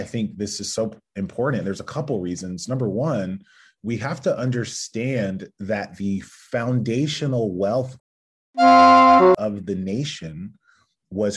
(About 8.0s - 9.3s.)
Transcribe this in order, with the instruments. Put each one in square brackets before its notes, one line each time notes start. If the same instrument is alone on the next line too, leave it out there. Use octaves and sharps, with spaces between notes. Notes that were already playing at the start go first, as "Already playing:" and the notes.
[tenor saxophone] C4 [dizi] F5
[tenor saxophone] F#3